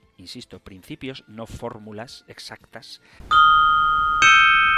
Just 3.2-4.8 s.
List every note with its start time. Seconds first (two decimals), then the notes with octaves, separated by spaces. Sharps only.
3.31 D#6 F6 G7
4.22 E6 G6 C#7 D#7 E7 G7